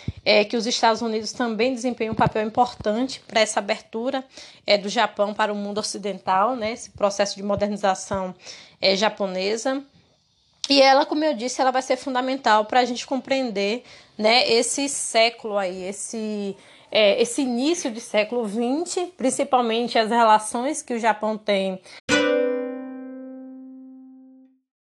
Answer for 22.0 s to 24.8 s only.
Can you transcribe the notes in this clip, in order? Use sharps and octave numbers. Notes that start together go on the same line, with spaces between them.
C4 D4 B4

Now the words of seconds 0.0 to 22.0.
é, que os Estados Unidos também desempenham um papel importante para essa abertura é, do Japão para o mundo ocidental, né, esse processo de modernização é, japonesa. E ela, como eu disse, ela vai ser fundamental para a gente compreender né, esse século aí, esse é, esse início de século XX, principalmente as relações que o Japão tem